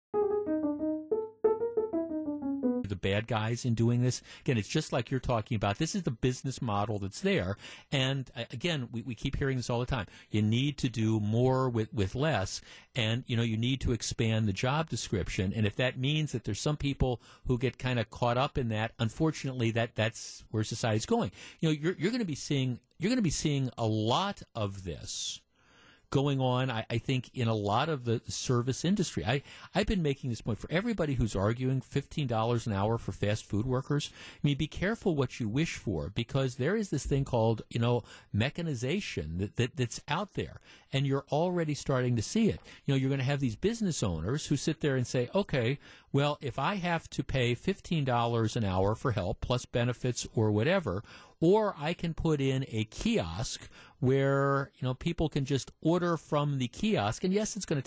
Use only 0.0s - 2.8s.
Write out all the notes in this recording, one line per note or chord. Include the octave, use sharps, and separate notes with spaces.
G#4
G4
G#4
D#4
D4
D#4
A4
A4
A#4
A4
E4
D#4
D4
C#4
B3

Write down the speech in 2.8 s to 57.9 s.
the bad guys in doing this. Again, it's just like you're talking about. This is the business model that's there, and uh, again, we, we keep hearing this all the time. You need to do more with with less, and you know you need to expand the job description. And if that means that there's some people who get kind of caught up in that, unfortunately, that that's where society's going. You know, you're you're going to be seeing you're going to be seeing a lot of this going on, I, I think, in a lot of the service industry. I, I've been making this point for everybody who's arguing $15 an hour for fast food workers. I mean, be careful what you wish for because there is this thing called, you know, mechanization that, that, that's out there and you're already starting to see it. You know, you're going to have these business owners who sit there and say, okay, well, if I have to pay $15 an hour for help plus benefits or whatever, or I can put in a kiosk where you know people can just order from the kiosk, and yes, it's going to